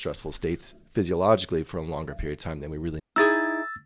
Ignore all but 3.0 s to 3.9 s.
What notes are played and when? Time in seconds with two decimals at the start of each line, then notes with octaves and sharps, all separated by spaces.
3.16 D#4 E4 G#4 E6 A6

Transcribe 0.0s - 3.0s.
stressful states physiologically for a longer period of time than we really